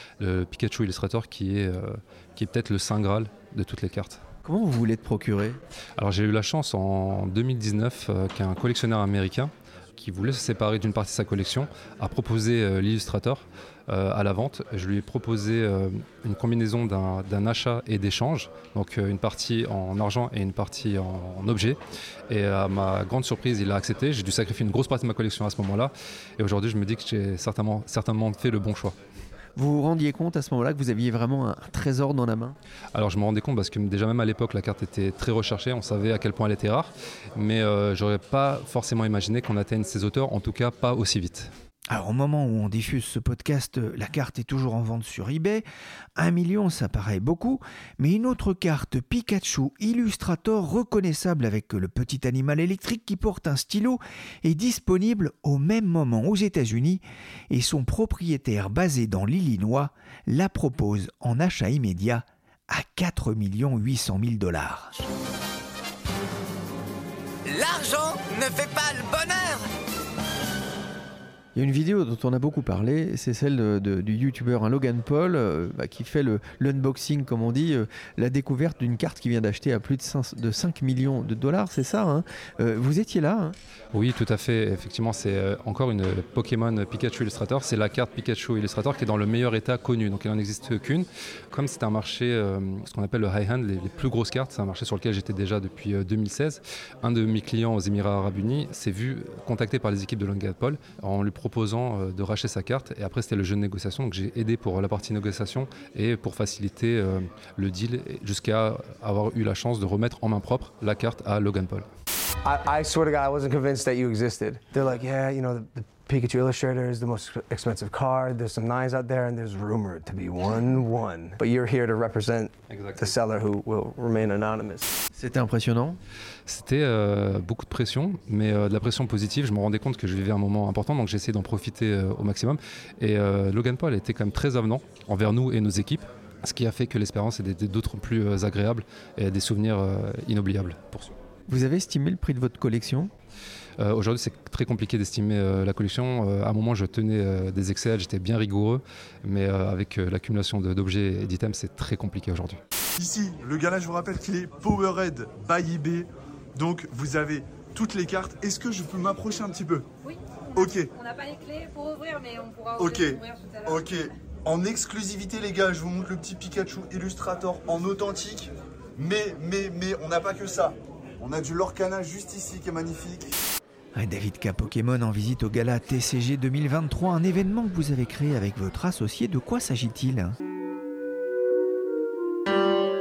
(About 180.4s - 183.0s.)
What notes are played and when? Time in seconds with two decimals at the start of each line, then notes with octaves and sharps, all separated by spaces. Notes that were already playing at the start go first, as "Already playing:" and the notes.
Already playing: F#3 D4
180.60 B4
180.91 B4
181.22 F#4
181.53 D#4
181.84 A#4
182.15 F4
182.46 G3 F4
182.77 C#5